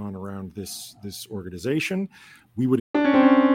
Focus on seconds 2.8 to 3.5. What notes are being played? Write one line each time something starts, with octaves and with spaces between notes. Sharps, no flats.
D4
C#4
C4
C#4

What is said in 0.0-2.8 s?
on around this this organization. We would